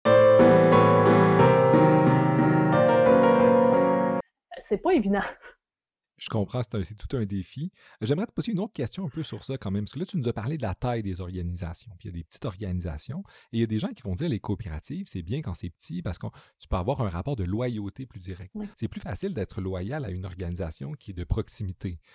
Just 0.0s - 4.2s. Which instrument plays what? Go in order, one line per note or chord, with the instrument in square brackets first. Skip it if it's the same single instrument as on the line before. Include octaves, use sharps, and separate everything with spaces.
[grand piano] A2 C5 D5
E3 G3 B3
A2 B4 C#5
E3 G3 B3
C3 A#4 C5
D#3 F#3
C3
D#3 F#3
A#2 C5 D5
A#4 C5
F#3 A#3 C#4 B4
A#4
C5
A#2 B4
F#3 A#3 C#4